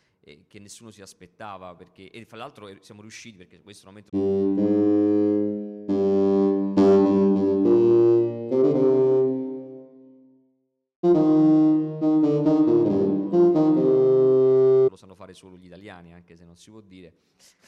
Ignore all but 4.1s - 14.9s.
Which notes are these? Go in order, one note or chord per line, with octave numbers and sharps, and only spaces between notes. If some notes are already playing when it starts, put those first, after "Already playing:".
G2
G#2
G2
G2
G2
G2
A#2
C3
D3
C3
F3
D#3
D#3
D3
D#3
A#2
G#2
G2
F3
D#3
C3